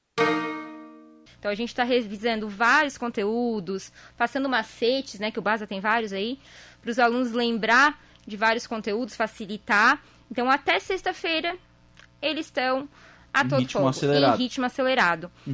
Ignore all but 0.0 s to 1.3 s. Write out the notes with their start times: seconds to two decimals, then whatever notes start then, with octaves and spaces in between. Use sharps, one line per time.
0.18 A#3 D#4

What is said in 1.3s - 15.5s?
Então a gente está revisando vários conteúdos, passando macetes, né, que o Baza tem vários aí, para os alunos lembrar de vários conteúdos, facilitar. Então até sexta-feira eles estão a todo ritmo acelerado. em ritmo acelerado, uhum.